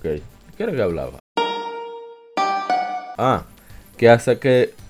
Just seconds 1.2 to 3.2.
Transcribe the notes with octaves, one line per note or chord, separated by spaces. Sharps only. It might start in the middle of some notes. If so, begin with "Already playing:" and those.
A#4
G4
F#5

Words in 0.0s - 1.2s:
¿Qué era que hablaba?